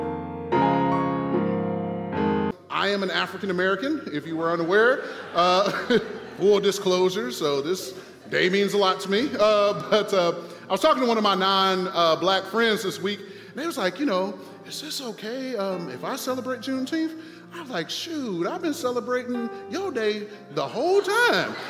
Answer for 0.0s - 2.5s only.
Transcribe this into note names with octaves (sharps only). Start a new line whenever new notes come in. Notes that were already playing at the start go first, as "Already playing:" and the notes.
Already playing: F2 D#3 A#3
C#2 C#3 F3 G#3 A#5
G#5
A#5
C#6
G#2 F3 A#3
F2 D#3 G#3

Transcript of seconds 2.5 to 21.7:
I am an African American, if you were unaware. Uh, full disclosure, so this day means a lot to me. Uh, but I was talking to one of my non black friends this week, and they was like, you know, is this okay um, if I celebrate Juneteenth? I was like, shoot, I've been celebrating your day the whole time.